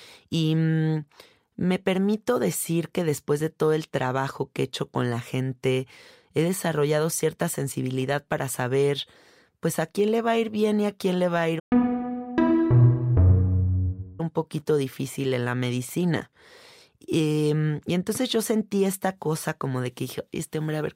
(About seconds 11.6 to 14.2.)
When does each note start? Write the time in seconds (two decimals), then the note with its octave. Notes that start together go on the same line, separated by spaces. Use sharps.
11.72 B3
12.38 E4
12.71 B2
13.17 F#2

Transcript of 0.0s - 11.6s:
Y mm, me permito decir que después de todo el trabajo que he hecho con la gente, he desarrollado cierta sensibilidad para saber, pues a quién le va a ir bien y a quién le va a ir